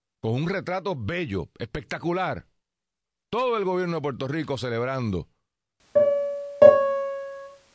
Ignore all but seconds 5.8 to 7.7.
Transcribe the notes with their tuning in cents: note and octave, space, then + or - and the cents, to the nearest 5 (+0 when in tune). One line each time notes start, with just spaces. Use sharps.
C#5 +45
C#5 -10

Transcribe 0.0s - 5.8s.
con un retrato bello, espectacular. Todo el gobierno de Puerto Rico celebrando